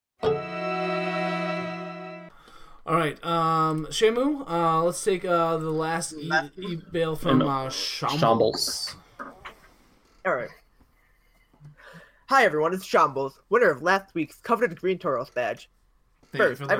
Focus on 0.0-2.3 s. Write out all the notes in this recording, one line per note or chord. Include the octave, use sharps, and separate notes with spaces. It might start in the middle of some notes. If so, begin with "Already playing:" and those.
F2 D3 F3 E4 F#4 G#4 D#5 E6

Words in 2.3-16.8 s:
all right, um, Shamu, uh, let's take uh, the last e- email from uh, Shambles. Shambles. All right. Hi everyone, it's Shambles, winner of last week's coveted Green Tauros badge. First, for I have